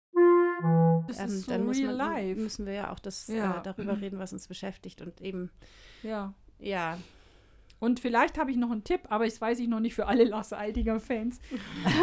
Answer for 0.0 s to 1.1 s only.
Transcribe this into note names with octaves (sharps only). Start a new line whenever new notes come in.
F4
E3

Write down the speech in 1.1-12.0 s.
das Ähm, ist so dann muss real man, life. müssen wir ja auch das, Ja. Äh, darüber reden, was uns beschäftigt und eben, Ja. ja. Und vielleicht habe ich noch einen Tipp, aber das weiß ich noch nicht für alle Lasse Eidinger-Fans.